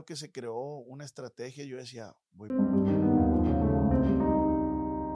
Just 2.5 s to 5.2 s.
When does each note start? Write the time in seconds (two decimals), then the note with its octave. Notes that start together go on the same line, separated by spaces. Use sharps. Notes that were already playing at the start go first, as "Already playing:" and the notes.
Already playing: C4
2.59 G2
2.73 G3
2.88 D#3
3.02 B3
3.17 D#2
3.32 F3
3.47 C#3
3.61 A3
3.76 C#2
3.91 C4
4.06 G3
4.20 D#4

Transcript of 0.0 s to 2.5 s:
que se creó una estrategia. Yo decía, voy